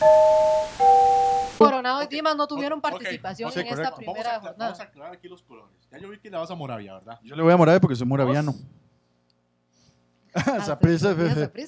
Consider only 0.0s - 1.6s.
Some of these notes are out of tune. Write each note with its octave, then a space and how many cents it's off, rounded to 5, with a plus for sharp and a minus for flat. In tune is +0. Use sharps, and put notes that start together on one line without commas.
D#5 +0 A5 +0
B4 -25 G5 +0